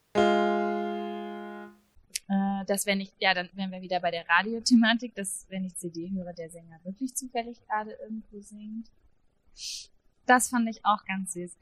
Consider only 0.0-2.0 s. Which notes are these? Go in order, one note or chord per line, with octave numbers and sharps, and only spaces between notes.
G#3 F4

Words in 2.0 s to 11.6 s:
äh, dass wenn ich, ja, dann wären wir wieder bei der Radiothematik, dass wenn ich CD höre, der Sänger wirklich zufällig gerade irgendwo singt. Das fand ich auch ganz süß.